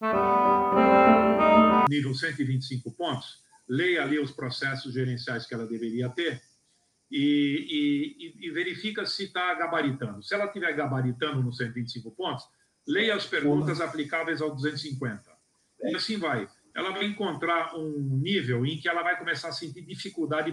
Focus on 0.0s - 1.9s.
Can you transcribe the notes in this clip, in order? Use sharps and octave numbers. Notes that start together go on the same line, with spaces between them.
A3
G3 B3
G3
G3
A3 C4
G3
A3
G3
G3 D#4
A3
G3 B3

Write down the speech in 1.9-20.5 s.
nível 125 pontos, leia ali os processos gerenciais que ela deveria ter, e, e, e verifica se está gabaritando. Se ela estiver gabaritando nos 125 pontos, leia as perguntas aplicáveis ao 250. E assim vai. Ela vai encontrar um nível em que ela vai começar a sentir dificuldade